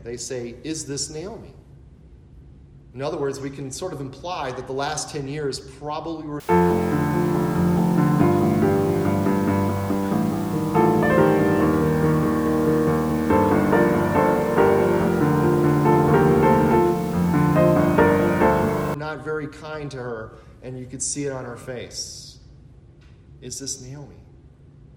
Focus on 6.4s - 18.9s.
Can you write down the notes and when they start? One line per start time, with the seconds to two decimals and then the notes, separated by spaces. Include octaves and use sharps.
6.49 F2 F4 A4
6.70 F1
6.92 D3
7.13 F3
7.34 F1
7.55 F2
7.77 F1
7.98 D3
8.20 G2 F4
8.41 A1
8.62 G2 G4
8.83 F3
9.05 G2
9.26 G2
9.47 G2
9.69 G2
9.90 G2
10.11 A1
10.32 A1
10.53 D#3
10.74 A1 F4 A4
10.97 A1
11.03 D5
11.10 C5
11.18 D#3 G4 A#4
11.38 G2
11.60 D#2
11.81 D#3
12.03 D#3
12.23 D#3
12.46 D#3
12.66 D#3
12.87 D#2
13.09 D#3
13.30 G2 A4 C5
13.51 G1
13.72 F3 A#4 D5
13.94 G1
14.15 G1 A4 C5
14.36 G1
14.57 G1 G4 A#4
14.78 F3
15.00 F1
15.21 D3
15.42 F3
15.64 D3
15.85 F1 F4 A4
16.07 D#2
16.14 G4 A#4
16.28 D#2
16.43 A4 C5
16.49 F1
16.70 F3 F4 A4
16.92 F3
17.13 F2
17.34 D3
17.55 F3 C5 D#5
17.76 G1
17.98 G1 A#4 D5
18.19 F3
18.40 D2 A4 C5
18.62 D2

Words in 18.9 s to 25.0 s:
not very kind to her, and you could see it on her face. Is this Naomi?